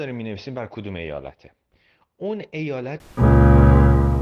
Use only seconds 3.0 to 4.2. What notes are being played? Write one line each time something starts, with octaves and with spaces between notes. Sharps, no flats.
C#2 A#2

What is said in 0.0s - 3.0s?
داریم می‌نویسیم برا کدوم ایالته. اون ایالت